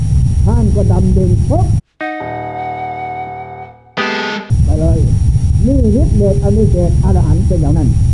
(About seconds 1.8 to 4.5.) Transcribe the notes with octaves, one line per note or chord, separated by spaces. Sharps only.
D#4 F#5
D#1
G#3 B3 G4 A4 D#6